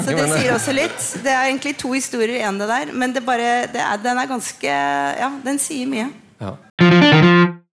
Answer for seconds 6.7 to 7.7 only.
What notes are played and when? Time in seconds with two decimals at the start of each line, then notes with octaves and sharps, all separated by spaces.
6.81 F3
6.91 F3
7.01 D4
7.12 D#3
7.22 F3